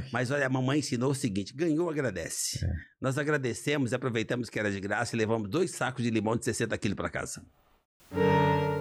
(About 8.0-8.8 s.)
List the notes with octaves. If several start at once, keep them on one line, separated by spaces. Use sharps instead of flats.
F#2 D3 A#4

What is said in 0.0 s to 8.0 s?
mas olha, a mamãe ensinou o seguinte: ganhou, agradece. É. Nós agradecemos e aproveitamos que era de graça e levamos dois sacos de limão de 60 quilos para casa.